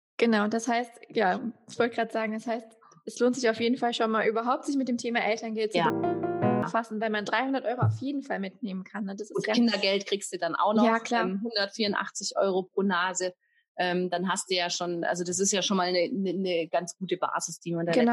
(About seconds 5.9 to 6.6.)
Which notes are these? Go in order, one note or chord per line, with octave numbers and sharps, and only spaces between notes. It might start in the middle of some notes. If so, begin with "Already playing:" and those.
Already playing: A2 E3 G3 A#3
F4
F4
B2 G#3 B3